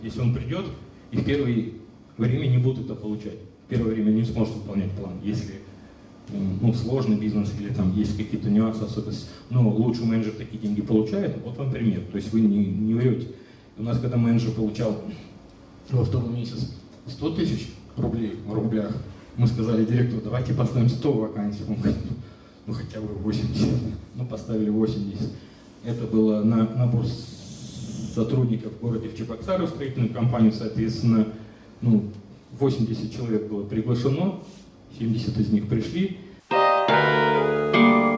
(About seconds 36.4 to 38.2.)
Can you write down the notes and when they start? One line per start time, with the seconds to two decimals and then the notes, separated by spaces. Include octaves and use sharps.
36.51 G4 C5 D5 D#5 F5 A#5
36.88 D2 A#4 B4 F5 A#5
37.38 G#4
37.73 G3 A#3 C6 D6 C7 C#7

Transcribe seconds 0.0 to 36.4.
если он придет и в первое время не будет это получать. первое время не сможет выполнять план. Если ну, сложный бизнес или там есть какие-то нюансы, особенности, но лучший менеджер такие деньги получает, вот вам пример. То есть вы не, не врете. У нас, когда менеджер получал во второй месяц 100 тысяч рублей в рублях, мы сказали директору, давайте поставим 100 вакансий. Он говорит, ну хотя бы 80. Ну поставили 80. Это было на набор сотрудников в городе в Чебоксары, в строительную компанию, соответственно, ну, 80 человек было приглашено, 70 из них пришли,